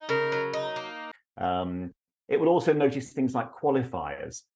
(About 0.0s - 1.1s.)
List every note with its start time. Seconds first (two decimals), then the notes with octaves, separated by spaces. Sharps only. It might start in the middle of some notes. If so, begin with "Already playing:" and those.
Already playing: D#4
0.09 C#3 A#4
0.32 F#3
0.54 D#4
0.76 A#3